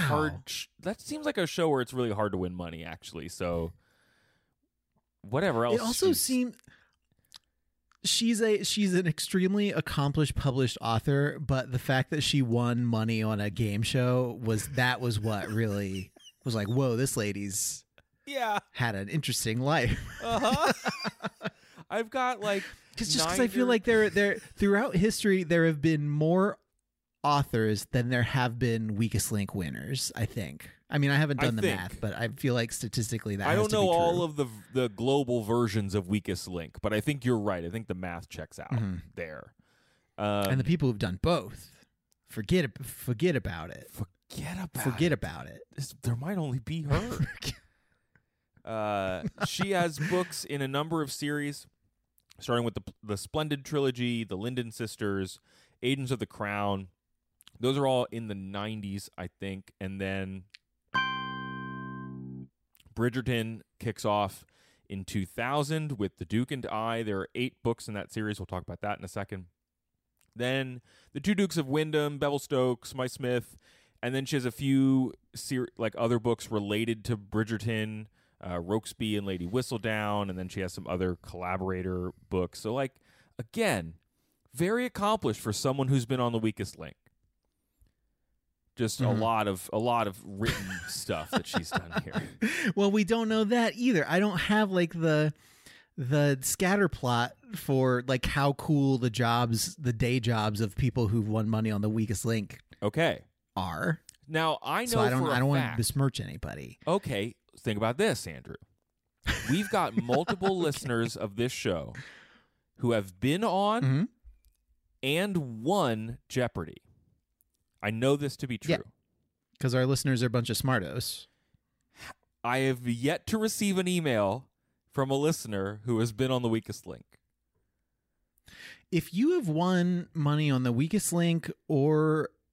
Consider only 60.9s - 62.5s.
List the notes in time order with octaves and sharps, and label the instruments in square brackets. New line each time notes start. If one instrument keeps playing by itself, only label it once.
[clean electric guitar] C2 G5 [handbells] C6 G6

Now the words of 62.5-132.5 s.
Bridgerton kicks off in 2000 with The Duke and I. There are eight books in that series. We'll talk about that in a second. Then the two Dukes of Wyndham, Bevelstokes, My Smith, and then she has a few ser- like other books related to Bridgerton, uh, Rokesby and Lady Whistledown, and then she has some other collaborator books. So like again, very accomplished for someone who's been on the weakest link. Just a lot of a lot of written stuff that she's done here. Well, we don't know that either. I don't have like the the scatter plot for like how cool the jobs, the day jobs of people who've won money on the weakest link Okay. are. Now I know So I don't I don't want to besmirch anybody. Okay, think about this, Andrew. We've got multiple listeners of this show who have been on Mm-hmm. and won Jeopardy. I know this to be true. Yeah. Because our listeners are a bunch of smartos. I have yet to receive an email from a listener who has been on the weakest link. If you have won money on the weakest link or